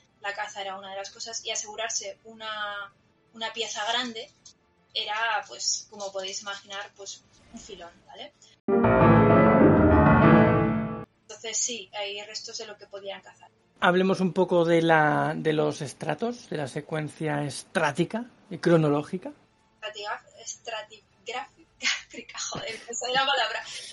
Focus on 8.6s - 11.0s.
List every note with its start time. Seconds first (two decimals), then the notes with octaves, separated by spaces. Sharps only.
8.68 G3 A#3
8.84 A#1
8.99 A2 E3 A3
9.15 C#3
9.29 F3 A3 C#4 E4
9.45 G#1
9.61 G2 D#3 G3
9.76 E1
9.91 D#2 D3
10.06 B1
10.22 A2 E3 A3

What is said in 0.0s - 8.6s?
La caza era una de las cosas y asegurarse una, una pieza grande era, pues, como podéis imaginar, pues un filón, ¿vale?